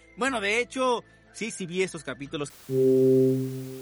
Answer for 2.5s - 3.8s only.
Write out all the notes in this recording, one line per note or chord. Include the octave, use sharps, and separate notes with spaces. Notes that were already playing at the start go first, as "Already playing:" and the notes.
C3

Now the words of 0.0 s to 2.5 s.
Bueno, de hecho, sí, sí vi esos capítulos